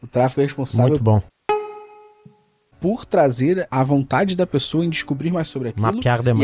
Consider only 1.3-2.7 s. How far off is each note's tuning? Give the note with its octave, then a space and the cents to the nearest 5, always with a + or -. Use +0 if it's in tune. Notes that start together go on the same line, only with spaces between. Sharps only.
G#4 +25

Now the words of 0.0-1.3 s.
O tráfego é responsável Muito bom.